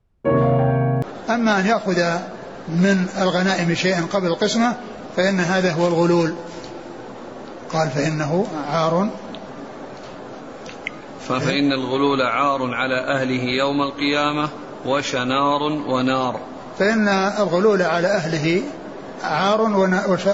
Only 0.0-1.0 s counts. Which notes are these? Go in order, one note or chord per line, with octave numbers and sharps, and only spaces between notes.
C3 D#3 A#3 C#5
F5
G5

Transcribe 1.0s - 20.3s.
أما أن يأخذ من الغنائم شيئا قبل القسمة فإن هذا هو الغلول. قال فإنه عار. فإن الغلول عار على أهله يوم القيامة وشنار ونار. فإن الغلول على أهله عار